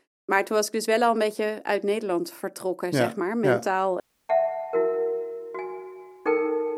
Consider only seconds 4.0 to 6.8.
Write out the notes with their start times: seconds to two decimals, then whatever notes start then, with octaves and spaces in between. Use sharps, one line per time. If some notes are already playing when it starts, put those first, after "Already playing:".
4.29 E5 F#5 A5
4.73 E4 F#4 A#4
5.54 F#4 G#5
6.26 D#4 A4 A#4 G5 A5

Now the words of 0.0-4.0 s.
Maar toen was ik dus wel al een beetje uit Nederland vertrokken, zeg maar, mentaal